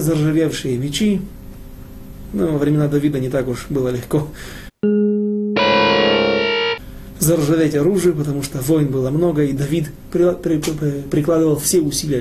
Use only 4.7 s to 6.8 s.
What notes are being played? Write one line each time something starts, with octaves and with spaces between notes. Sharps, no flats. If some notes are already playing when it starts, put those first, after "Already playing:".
G#3 G#4
C#2 G#2 A3 A#4 C#5 B5